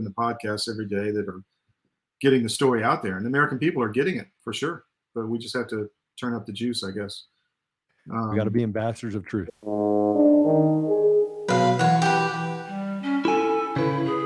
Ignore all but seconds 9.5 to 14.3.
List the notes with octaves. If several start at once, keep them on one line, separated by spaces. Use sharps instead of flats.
G#2
D4
D#3
G#4
B2 F#3 B4 F5
E3 C#5 F#5
G4 B4
G3
C#4
E4 A4 G#5
C#3 E4 B4
G#4